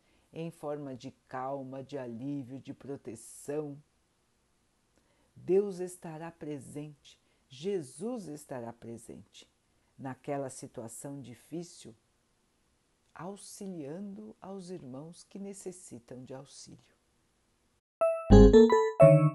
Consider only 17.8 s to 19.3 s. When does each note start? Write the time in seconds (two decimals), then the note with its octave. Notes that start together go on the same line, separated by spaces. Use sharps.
18.01 E5
18.30 G1 G#2 G3 C4 G#4
18.53 A#3 A4
18.70 A4 B5
19.00 D3 D#3 C#5 E5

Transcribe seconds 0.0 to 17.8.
em forma de calma, de alívio, de proteção. Deus estará presente, Jesus estará presente naquela situação difícil, auxiliando aos irmãos que necessitam de auxílio.